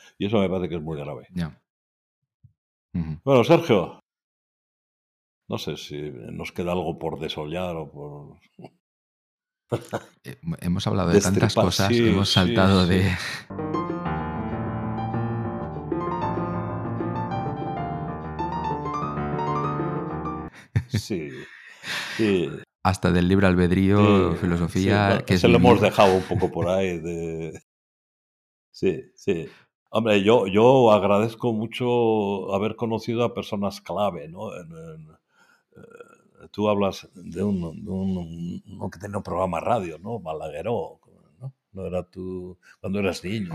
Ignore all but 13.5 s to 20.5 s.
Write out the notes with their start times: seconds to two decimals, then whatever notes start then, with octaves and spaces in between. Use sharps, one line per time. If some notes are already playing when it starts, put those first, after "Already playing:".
Already playing: G1 G2
13.58 D#3
13.74 F3 C6
13.90 F3
14.05 D#2
14.20 D#2
14.36 A2
14.52 A#1
14.66 A#1
14.83 A2
14.97 A#1 G5
15.14 A#2
15.29 A#1
15.44 A#1
15.60 D#2
15.76 D3
15.92 F3
16.00 C6
16.07 F3 A#5
16.22 A1 A5
16.37 F3
16.53 A1
16.69 A1
16.85 A#2
17.00 F3
17.15 A#2 A5
17.31 C2 G5
17.46 D3
17.57 G5
17.62 F3
17.67 G5
17.77 D#2 F5
17.93 D#2
18.08 D#2
18.24 D#2
18.39 F3 A5
18.52 D#2 A#5
18.64 A5
18.71 D3
18.85 D3 C6
18.94 D6
19.02 D2 D#6
19.17 D2
19.33 D2
19.39 A#5
19.47 D3 C6
19.55 D6
19.64 D3 D#6
19.79 F3
19.95 D#3
20.10 D#2
20.25 D#3 D6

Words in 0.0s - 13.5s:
Y eso me parece que es muy grave. Bueno, Sergio, no sé si nos queda algo por desollar o por... Hemos hablado de tantas cosas, hemos saltado de...